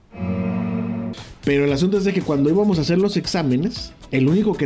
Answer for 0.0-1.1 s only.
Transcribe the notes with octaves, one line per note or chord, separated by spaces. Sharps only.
F#2 A2 G3 A#3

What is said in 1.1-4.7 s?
Pero el asunto es de que cuando íbamos a hacer los exámenes, el único que